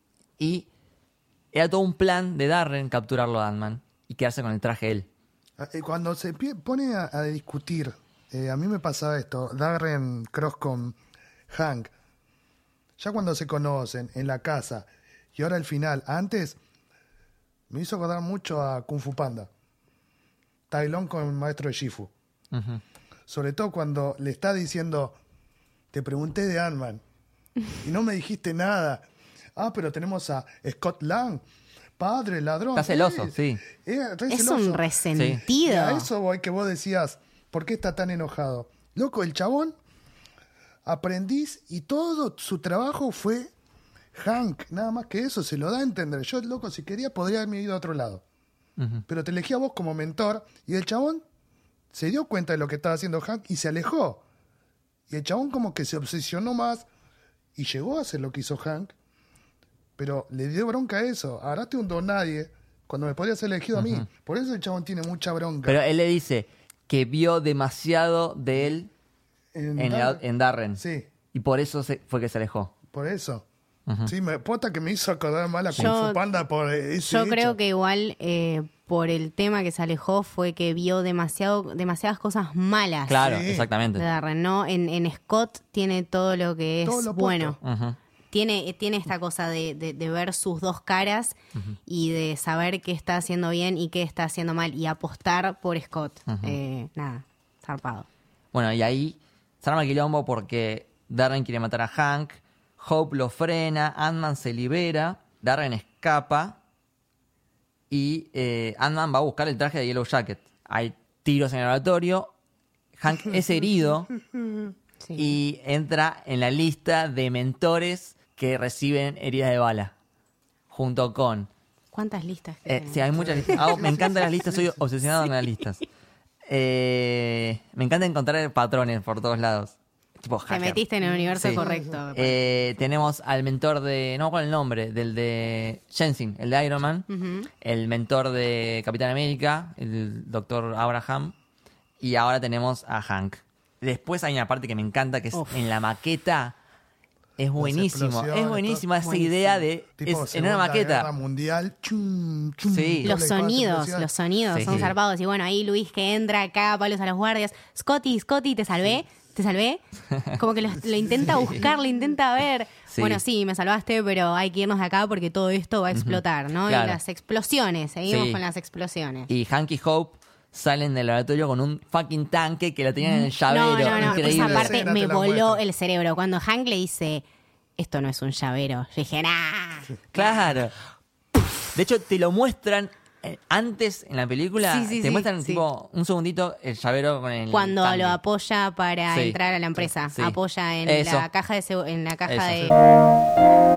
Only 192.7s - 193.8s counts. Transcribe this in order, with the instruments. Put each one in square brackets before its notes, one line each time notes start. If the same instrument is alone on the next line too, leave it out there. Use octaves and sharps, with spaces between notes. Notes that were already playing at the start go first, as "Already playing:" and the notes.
Already playing: [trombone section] D#3 A#3 D#4 [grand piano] D#5 F5
[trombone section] F3 C4 D#4 [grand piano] F5